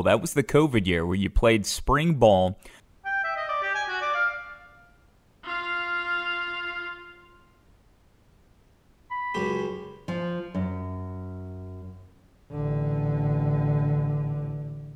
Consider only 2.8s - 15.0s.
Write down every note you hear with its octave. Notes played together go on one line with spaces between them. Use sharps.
G5
E5
D#5
D5
G4
G#5
F#4
D5
F5
F4 F5
B5
C#2 F#2 G4
F3
F#2
A1 D3